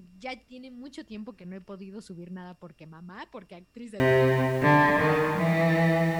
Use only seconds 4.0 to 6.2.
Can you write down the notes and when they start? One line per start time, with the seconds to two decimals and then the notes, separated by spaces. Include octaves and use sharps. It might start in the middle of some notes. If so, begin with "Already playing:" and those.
Already playing: C3
4.62 D3
5.00 D#3
5.37 E3